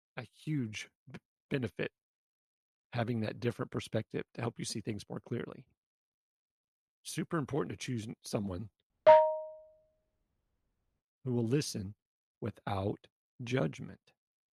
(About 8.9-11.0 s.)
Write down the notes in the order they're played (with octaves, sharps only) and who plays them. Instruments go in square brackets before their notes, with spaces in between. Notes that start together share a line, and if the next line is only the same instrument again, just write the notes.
[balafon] D#5 A#5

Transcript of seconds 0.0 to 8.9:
a huge benefit having that different perspective to help you see things more clearly. Super important to choose someone